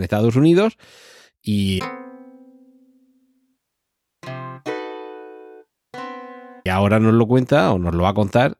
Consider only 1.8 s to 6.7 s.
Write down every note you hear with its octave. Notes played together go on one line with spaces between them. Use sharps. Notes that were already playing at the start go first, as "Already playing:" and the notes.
B3 C4
C3 F3
D#4 F#4 A4 B4
B3 C4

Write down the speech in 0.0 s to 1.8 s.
Estados Unidos y